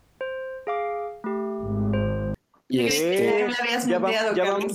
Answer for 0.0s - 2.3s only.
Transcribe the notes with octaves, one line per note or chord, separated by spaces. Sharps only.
C5
G#4 F5 D6
A3 G4
G#1
C5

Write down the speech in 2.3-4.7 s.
Y este, ya, vamos,